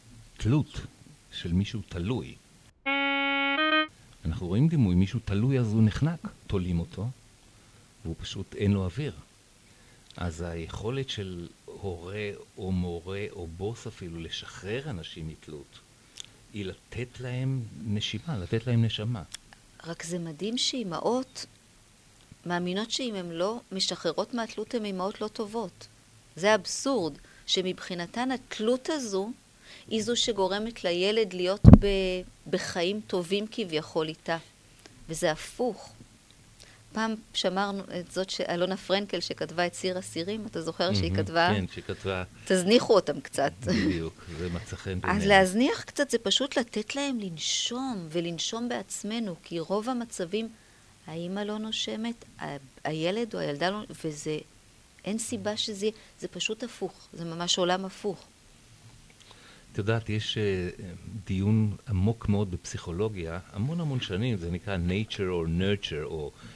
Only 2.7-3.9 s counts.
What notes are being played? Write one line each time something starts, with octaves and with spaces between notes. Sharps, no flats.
C#4
D#4
D#4